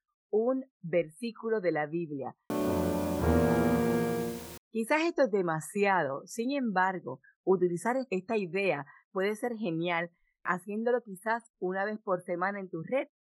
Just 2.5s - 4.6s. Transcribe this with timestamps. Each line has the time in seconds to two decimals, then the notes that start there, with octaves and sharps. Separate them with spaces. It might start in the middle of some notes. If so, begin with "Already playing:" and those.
Already playing: B2 F#3 A3 D4
2.64 F2
3.20 E2 A#2 F3 A#3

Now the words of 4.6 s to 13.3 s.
Quizás esto es demasiado, sin embargo, utilizar esta idea puede ser genial haciéndolo quizás una vez por semana en tu red